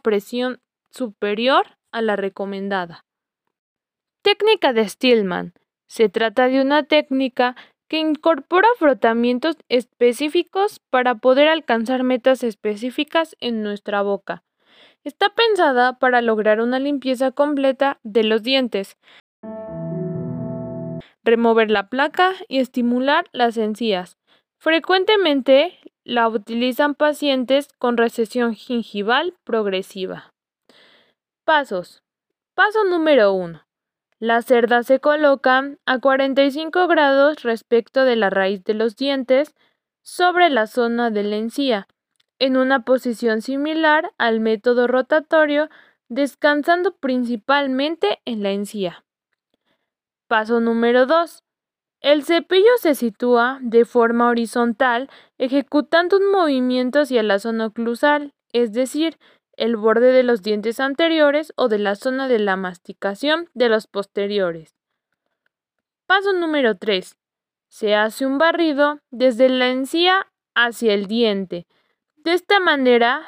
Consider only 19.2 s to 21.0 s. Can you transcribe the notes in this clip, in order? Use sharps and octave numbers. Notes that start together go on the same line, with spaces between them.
A3
E2
F#3
B2
A3
E2